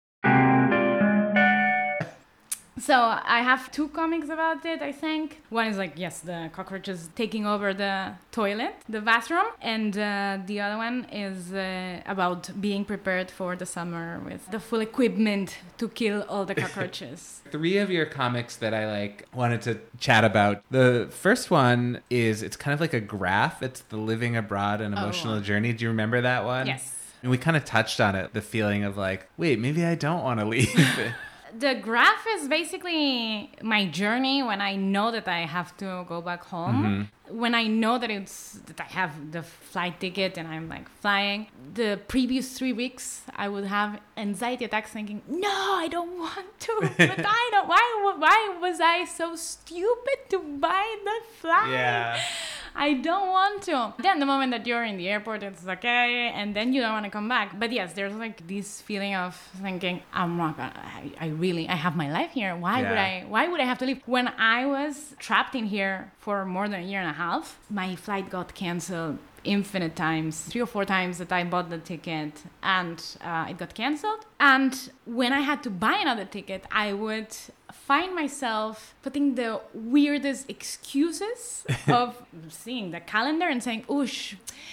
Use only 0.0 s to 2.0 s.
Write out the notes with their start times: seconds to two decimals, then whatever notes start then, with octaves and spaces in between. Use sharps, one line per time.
0.24 C3 G#3 A#3 F#4 G4
0.71 F4 D5
1.01 G#3
1.36 D5 F#5